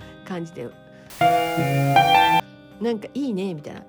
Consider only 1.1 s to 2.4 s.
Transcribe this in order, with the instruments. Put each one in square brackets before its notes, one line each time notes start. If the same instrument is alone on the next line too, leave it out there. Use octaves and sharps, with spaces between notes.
[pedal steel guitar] E3 [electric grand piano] F5
[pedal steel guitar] C#3
[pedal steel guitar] E3 [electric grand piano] G5
[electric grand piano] A5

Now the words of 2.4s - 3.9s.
なんかいいねみたいな。